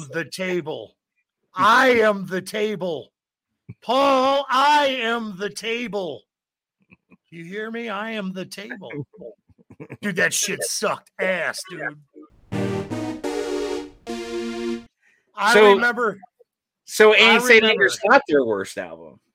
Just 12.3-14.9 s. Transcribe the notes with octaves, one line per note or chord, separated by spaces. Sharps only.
G2 A#2 D#3 G3 D4 G4
A2 B3 D#4
D4 F#4 G#4 A#4
A#3 F4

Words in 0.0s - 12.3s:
am the table. I am the table. Paul, I am the table. You hear me? I am the table. Dude, that shit sucked ass, dude.